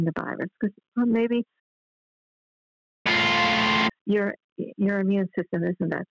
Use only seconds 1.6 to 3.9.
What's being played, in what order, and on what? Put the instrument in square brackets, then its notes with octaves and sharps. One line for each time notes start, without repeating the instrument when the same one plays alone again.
[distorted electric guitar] A2 F4